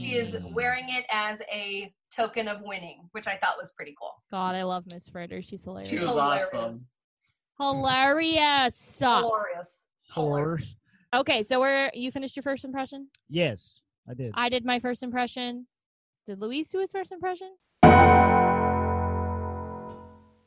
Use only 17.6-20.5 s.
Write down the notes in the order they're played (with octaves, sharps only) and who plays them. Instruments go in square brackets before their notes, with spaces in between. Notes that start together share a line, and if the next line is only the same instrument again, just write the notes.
[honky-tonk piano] F1 F#5 G5